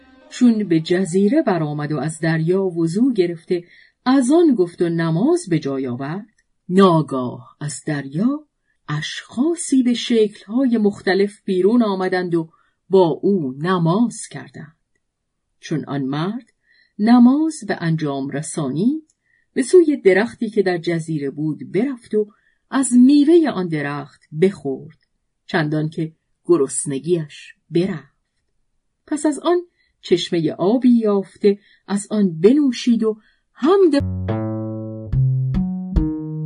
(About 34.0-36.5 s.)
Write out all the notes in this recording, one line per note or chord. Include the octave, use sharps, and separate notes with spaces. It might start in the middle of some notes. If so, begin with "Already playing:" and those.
Already playing: F#2
A2
C3
F#3
D#3